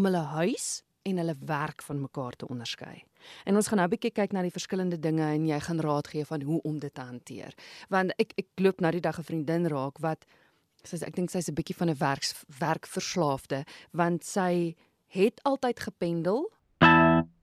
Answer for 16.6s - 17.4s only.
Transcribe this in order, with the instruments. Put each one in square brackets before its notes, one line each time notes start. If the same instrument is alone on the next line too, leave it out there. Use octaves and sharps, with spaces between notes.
[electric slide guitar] E2 E4 E5 A5